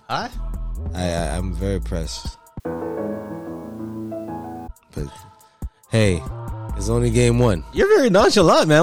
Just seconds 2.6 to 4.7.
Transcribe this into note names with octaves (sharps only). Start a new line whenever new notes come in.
E2 B4
E2 A4
G#2 C#5
G#2
E3
E2
A2
A2
A2
A2 E5
E2 G#5
F#5